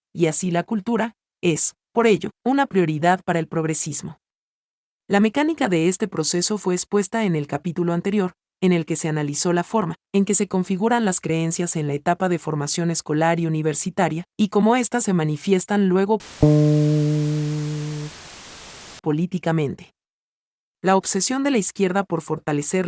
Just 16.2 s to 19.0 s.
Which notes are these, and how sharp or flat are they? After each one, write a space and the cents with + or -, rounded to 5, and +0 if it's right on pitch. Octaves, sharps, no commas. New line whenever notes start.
D3 +40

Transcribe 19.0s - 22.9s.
políticamente. La obsesión de la izquierda por fortalecer